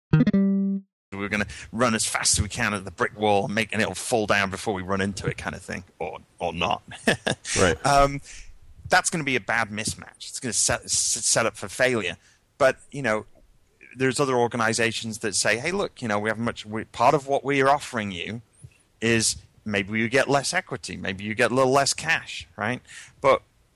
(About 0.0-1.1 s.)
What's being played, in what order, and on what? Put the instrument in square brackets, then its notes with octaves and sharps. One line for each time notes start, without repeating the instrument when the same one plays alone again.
[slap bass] D#3
B3
G#3
G3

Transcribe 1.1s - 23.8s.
We're gonna run as fast as we can at the brick wall and make and it'll fall down before we run into it kind of thing or or not. Right. Um, that's going to be a bad mismatch. It's going to set set up for failure. But you know there's other organizations that say hey look you know we have much we, part of what we are offering you is maybe you get less equity, maybe you get a little less cash, right? But